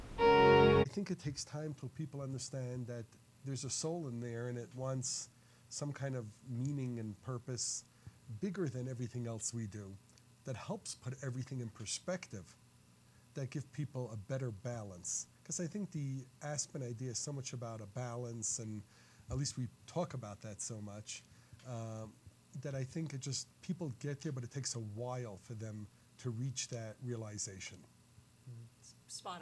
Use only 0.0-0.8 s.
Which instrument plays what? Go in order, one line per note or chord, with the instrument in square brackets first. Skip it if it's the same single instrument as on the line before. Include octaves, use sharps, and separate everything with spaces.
[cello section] F#2 C#3 G#3 C#4 F#4 [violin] A#4